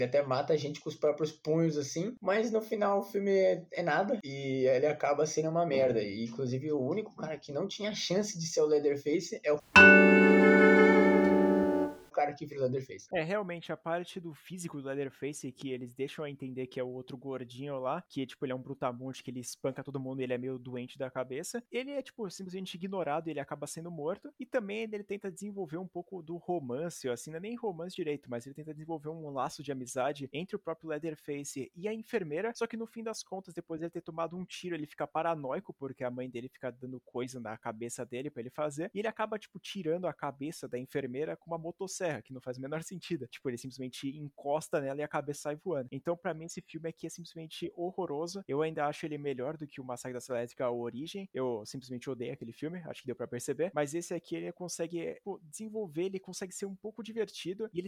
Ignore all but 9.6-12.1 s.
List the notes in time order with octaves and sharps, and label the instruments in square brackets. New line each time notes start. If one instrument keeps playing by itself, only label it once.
[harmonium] F#2 D4 [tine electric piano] G3 G4 [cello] C4 A4 [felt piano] F#6 E7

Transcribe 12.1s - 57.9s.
cara que vira o Leatherface. É, realmente, a parte do físico do Leatherface que eles deixam a entender que é o outro gordinho lá, que tipo, ele é um brutamonte, que ele espanca todo mundo e ele é meio doente da cabeça. Ele é, tipo, simplesmente ignorado ele acaba sendo morto. E também ele tenta desenvolver um pouco do romance, assim, não é nem romance direito, mas ele tenta desenvolver um laço de amizade entre o próprio Leatherface e a enfermeira. Só que no fim das contas, depois de ele ter tomado um tiro, ele fica paranoico, porque a mãe dele fica dando coisa na cabeça dele para ele fazer. E ele acaba, tipo, tirando a cabeça da enfermeira com uma motosserra, que não faz o menor sentido. Tipo, ele simplesmente encosta nela e a cabeça sai voando. Então, para mim, esse filme aqui é simplesmente horroroso. Eu ainda acho ele melhor do que o Massacre da Elétrica, a Origem. Eu simplesmente odeio aquele filme, acho que deu para perceber. Mas esse aqui, ele consegue pô, desenvolver, ele consegue ser um pouco divertido e ele